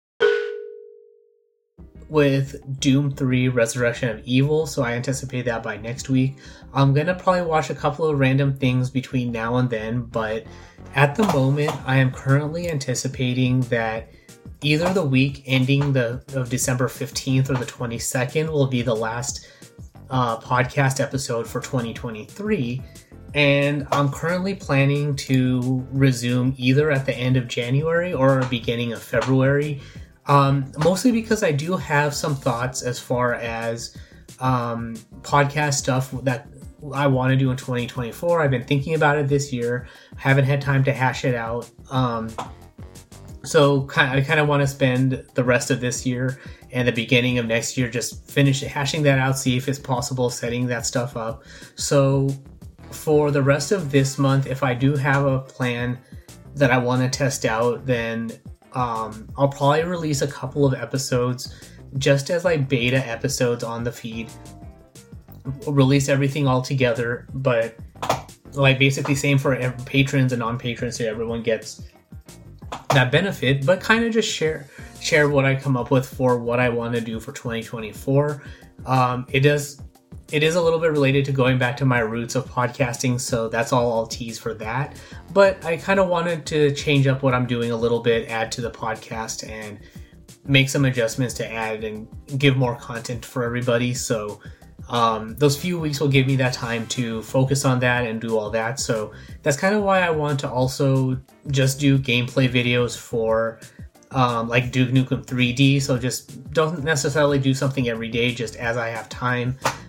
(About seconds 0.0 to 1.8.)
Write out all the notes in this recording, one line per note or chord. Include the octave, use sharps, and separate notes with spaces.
G#4 A#4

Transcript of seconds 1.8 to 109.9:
with Doom 3 Resurrection of Evil, so I anticipate that by next week. I'm gonna probably watch a couple of random things between now and then, but at the moment, I am currently anticipating that either the week ending the of December 15th or the 22nd will be the last uh, podcast episode for 2023. And I'm currently planning to resume either at the end of January or beginning of February. Um, mostly because I do have some thoughts as far as um, podcast stuff that I want to do in 2024. I've been thinking about it this year, haven't had time to hash it out. Um, so I kind of want to spend the rest of this year and the beginning of next year just finish hashing that out, see if it's possible setting that stuff up. So for the rest of this month, if I do have a plan that I want to test out, then um, I'll probably release a couple of episodes just as like beta episodes on the feed. release everything all together, but like basically same for patrons and non-patrons, so everyone gets that benefit. But kind of just share share what I come up with for what I want to do for 2024. Um, it does it is a little bit related to going back to my roots of podcasting, so that's all I'll tease for that. But I kind of wanted to change up what I'm doing a little bit, add to the podcast, and make some adjustments to add and give more content for everybody. So um, those few weeks will give me that time to focus on that and do all that. So that's kind of why I want to also just do gameplay videos for um, like Duke Nukem 3D. So just don't necessarily do something every day, just as I have time